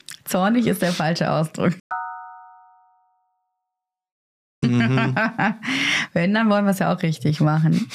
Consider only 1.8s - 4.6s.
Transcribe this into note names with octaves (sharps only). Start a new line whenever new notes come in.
F#5 A#5 D#6 E6 F#6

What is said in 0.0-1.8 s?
Zornig ist der falsche Ausdruck.